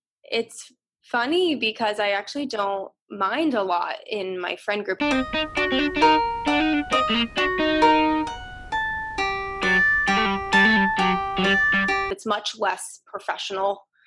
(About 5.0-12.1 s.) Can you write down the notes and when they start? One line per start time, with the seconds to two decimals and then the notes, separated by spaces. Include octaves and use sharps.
5.01 D4
5.11 C4 D#5
5.34 D#4
5.57 D4 F#4
5.72 C4
5.79 D4
5.97 D4
6.02 D#4 A#4
6.47 D4 F#5
6.60 D#4
6.74 D4
6.92 C4 D#5
7.10 A3
7.15 A#3
7.37 D4 F#4
7.60 D#4
7.82 A#4
8.27 F#5
8.72 A5
9.18 G4
9.63 F#3 D5
10.08 G3 G4
10.17 A3
10.25 G3
10.53 G3 A5
10.65 A3
10.76 G3
10.98 F#3 G4
11.38 F#3
11.43 G3 D5
11.74 G3
11.88 G4